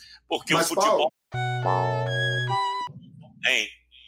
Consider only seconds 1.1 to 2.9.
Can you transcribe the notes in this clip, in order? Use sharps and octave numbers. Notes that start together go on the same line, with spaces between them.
B2 F#5
F#2 A4
G#6
G4 B5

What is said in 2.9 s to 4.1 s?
Paulo, tem.